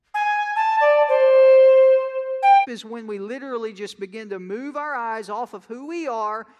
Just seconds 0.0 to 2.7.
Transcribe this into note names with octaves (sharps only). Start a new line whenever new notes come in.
G#5
A5
D5
C5
G5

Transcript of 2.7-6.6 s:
is when we literally just begin to move our eyes off of who we are